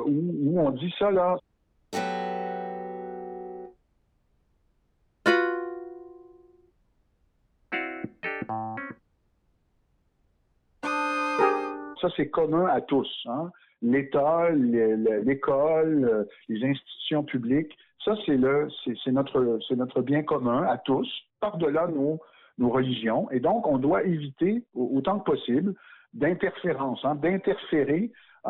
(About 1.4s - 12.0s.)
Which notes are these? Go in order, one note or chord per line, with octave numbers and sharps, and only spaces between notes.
F#3 B3 F#4 G4 A4
F4 F#4 B4 F#5
C4 E4 F#4 D5 F5 F#5
D4 G4 A4 D#5
A2
C4 C#4
D4 C5 A5 D#6
G4 G#4 A#4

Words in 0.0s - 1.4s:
où, on dit ça, là,